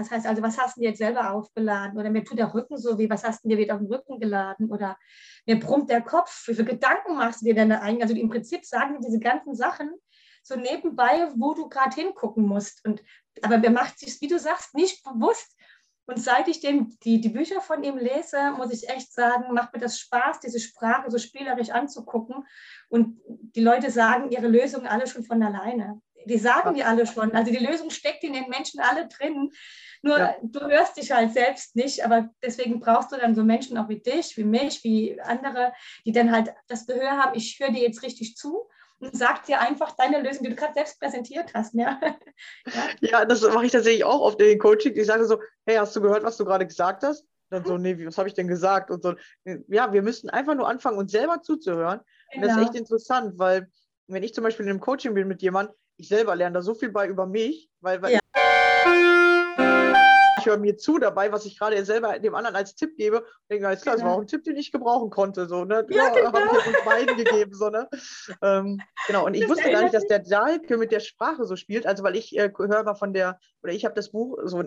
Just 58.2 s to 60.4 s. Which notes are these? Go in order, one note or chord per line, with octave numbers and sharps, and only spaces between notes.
A#4 C#5 D5 F#5 G5 C6
F4
G3 C4 E4 F4
G5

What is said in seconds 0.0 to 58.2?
Das heißt also, was hast du dir jetzt selber aufgeladen? Oder mir tut der Rücken so wie, was hast du dir wieder auf den Rücken geladen? Oder mir brummt der Kopf, wie viele Gedanken machst du dir denn da eigentlich? Also im Prinzip sagen diese ganzen Sachen so nebenbei, wo du gerade hingucken musst. Und, aber wer macht sich, wie du sagst, nicht bewusst. Und seit ich den, die, die Bücher von ihm lese, muss ich echt sagen, macht mir das Spaß, diese Sprache so spielerisch anzugucken. Und die Leute sagen ihre Lösungen alle schon von alleine. Die sagen die alle schon. Also die Lösung steckt in den Menschen alle drin. Nur ja. du hörst dich halt selbst nicht, aber deswegen brauchst du dann so Menschen auch wie dich, wie mich, wie andere, die dann halt das Gehör haben, ich höre dir jetzt richtig zu und sag dir einfach deine Lösung, die du gerade selbst präsentiert hast. Ja, ja. ja das mache ich tatsächlich auch oft in den Coaching. Ich sage so, hey, hast du gehört, was du gerade gesagt hast? Und dann so, nee, was habe ich denn gesagt? Und so, ja, wir müssen einfach nur anfangen, uns selber zuzuhören. Genau. Und das ist echt interessant, weil wenn ich zum Beispiel in einem Coaching bin mit jemandem, ich selber lerne da so viel bei über mich, weil, weil ja.